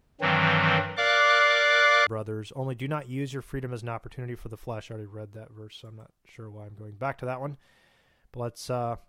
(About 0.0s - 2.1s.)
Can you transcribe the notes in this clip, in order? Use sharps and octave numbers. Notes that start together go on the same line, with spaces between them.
G2 D#3 E3 F#3 C4
A#4 D5 F5 D6 F#6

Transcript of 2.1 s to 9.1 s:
brothers. Only do not use your freedom as an opportunity for the flesh. I already read that verse so I'm not sure why I'm going back to that one. But let's uh,